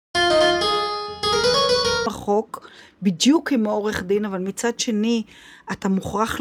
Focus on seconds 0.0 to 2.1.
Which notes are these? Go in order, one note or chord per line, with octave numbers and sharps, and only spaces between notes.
F4
D#4
F4
G#4
G#4
A#4
B4
C#5
B4
A#4